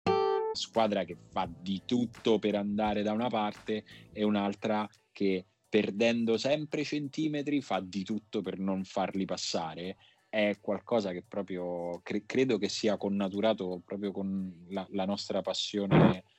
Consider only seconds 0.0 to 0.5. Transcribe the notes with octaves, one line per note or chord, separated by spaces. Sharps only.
G4 A4